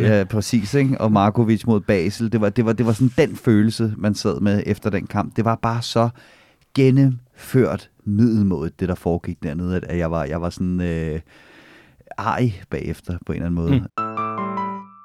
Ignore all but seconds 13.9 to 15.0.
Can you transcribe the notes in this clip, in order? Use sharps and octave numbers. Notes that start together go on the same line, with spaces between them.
A2 E6
A2 D6
G3 C6
B5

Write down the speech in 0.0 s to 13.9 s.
Ja, præcis, ikke? Og Markovic mod Basel. Det var, det, var, det var sådan den følelse, man sad med efter den kamp. Det var bare så gennemført middelmodigt, det der foregik dernede, at jeg var, jeg var sådan... Øh, ej bagefter på en eller anden måde.